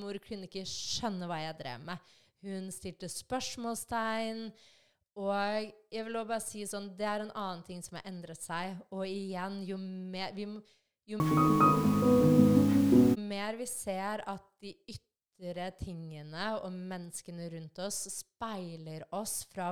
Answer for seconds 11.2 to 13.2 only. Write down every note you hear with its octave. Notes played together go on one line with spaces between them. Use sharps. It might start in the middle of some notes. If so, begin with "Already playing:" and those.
Already playing: D#3 C#6
D#3
D#6
G#3
D#6
D#3
G#2
B3
D#3
G#2
C#4
C#4
B2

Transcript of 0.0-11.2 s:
mor kunne ikke skjønne hva jeg drev med. Hun stilte spørsmålstegn. Og jeg vil også bare si sånn, det er en annen ting som har endret seg. Og igjen, jo mer vi, jo